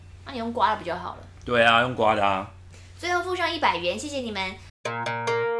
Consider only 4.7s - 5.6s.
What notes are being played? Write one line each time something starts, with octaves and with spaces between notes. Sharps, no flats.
A#2
A#2
A#3